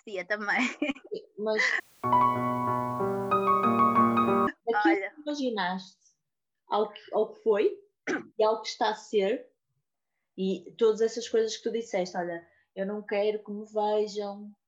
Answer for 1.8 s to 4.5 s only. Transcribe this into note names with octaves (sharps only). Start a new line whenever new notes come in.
B2 C#6
B5
C#6
B2
B2
G3
G3 D#6
C#6
A#2 D#6
C#6
A#2 C#6
D#6
G3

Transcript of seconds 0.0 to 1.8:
dia também. Mas